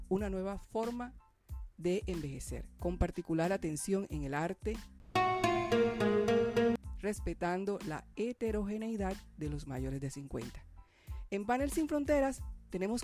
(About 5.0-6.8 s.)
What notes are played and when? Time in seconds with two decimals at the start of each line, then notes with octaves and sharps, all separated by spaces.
5.15 F#4
5.44 F4
5.72 A#3
6.00 G#3
6.28 A#3
6.57 A#3